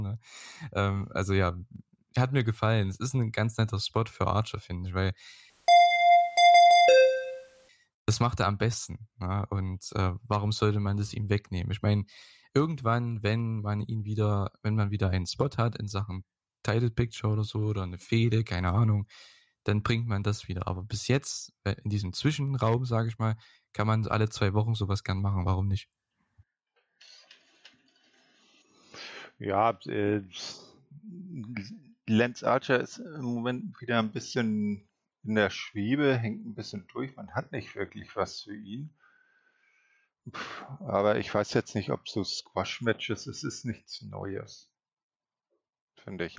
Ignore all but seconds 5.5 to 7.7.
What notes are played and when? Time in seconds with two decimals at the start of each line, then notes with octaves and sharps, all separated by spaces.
5.68 F5
6.37 F5
6.54 F5
6.71 F5
6.88 C5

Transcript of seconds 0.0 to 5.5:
Ne? Ähm, also ja, hat mir gefallen. Es ist ein ganz netter Spot für Archer, finde ich, weil